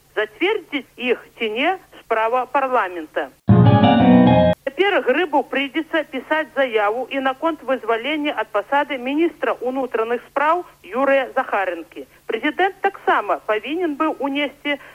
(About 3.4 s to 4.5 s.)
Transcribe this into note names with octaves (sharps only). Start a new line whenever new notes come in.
G2 A#2 F3 G#3
C#2 G#2 G#3 C#4 D5 G#5
A#3 C4 D5 F5 F#5
F#2 B2 B3 C4 D#4
F2 C5 D#5 G#5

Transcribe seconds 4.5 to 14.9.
Цяпер грыбу прыйдзецца пісаць заяву і наконт вызвалення ад пасады міністра ўнутраных спраў Юрыя Захарынкі. Прэзідэнт таксама павінен быў унесці